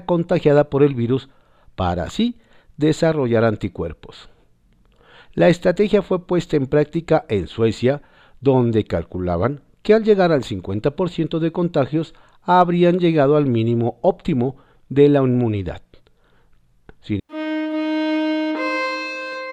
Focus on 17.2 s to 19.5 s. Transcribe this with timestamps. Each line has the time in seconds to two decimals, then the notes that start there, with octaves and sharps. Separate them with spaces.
17.31 D#4
17.74 D#4
18.58 C5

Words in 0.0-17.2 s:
contagiada por el virus para así desarrollar anticuerpos. La estrategia fue puesta en práctica en Suecia, donde calculaban que al llegar al 50% de contagios habrían llegado al mínimo óptimo de la inmunidad. Sin